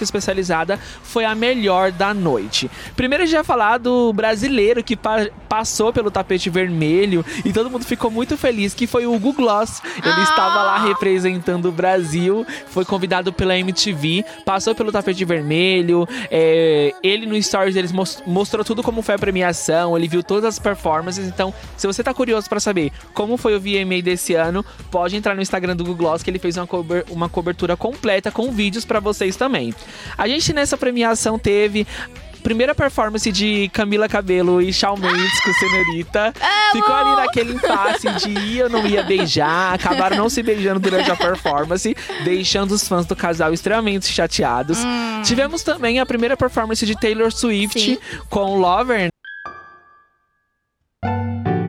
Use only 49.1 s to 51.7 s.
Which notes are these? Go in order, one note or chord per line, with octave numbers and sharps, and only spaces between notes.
G6 G#6
D6
G2 A#3 B4 F5 F#5 A5
A2 D3 F3 F#4 G4 A6